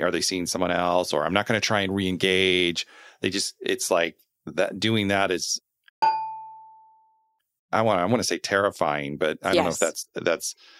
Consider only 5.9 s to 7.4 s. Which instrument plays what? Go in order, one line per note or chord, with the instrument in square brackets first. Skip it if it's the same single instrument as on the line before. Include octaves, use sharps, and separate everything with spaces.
[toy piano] A5